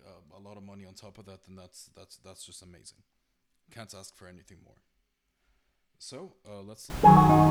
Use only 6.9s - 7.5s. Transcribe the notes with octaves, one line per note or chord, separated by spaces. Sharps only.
F#2 D#3 F#3 G#4
F#4
D#4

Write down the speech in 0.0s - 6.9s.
uh, a lot of money on top of that, then that's that's that's just amazing. Can't ask for anything more. So uh, let's